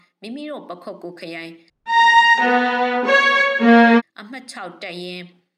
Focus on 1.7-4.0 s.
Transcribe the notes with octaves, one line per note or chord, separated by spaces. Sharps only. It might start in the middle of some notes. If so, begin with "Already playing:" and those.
A#5
B3
C#5
A#3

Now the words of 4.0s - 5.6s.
အမှတ်6တက်ရင်